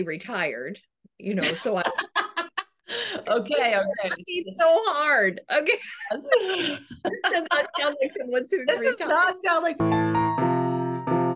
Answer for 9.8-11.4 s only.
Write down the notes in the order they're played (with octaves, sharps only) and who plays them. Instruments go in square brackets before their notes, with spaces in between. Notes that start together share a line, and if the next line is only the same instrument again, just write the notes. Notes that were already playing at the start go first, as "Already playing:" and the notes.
Already playing: [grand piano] A2 E3
A5
A#5
C3 F3
C3 F3